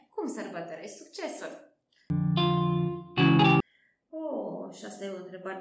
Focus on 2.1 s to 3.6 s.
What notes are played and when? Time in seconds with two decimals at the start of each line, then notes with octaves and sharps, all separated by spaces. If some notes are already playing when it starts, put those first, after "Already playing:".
Already playing: F2 D3
2.37 F4
3.17 C#2 C#3 E3 F#4
3.39 G#4
3.44 G4